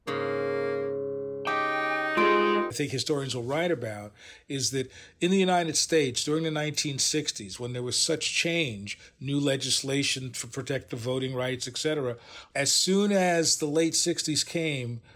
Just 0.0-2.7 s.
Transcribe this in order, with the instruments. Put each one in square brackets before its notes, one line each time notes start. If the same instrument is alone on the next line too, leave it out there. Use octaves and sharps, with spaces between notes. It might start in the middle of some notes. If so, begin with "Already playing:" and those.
[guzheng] G#2 C#3 [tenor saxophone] A#3
[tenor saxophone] D#4 [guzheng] G4 [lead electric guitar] G5 [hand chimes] D6
[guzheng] G3 C4 A4 [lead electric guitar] G#3 G#4 [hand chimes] F4 C6 D7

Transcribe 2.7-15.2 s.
think historians will write about, is that in the United States during the 1960s, when there was such change, new legislation for protective voting rights, etc., as soon as the late 60s came,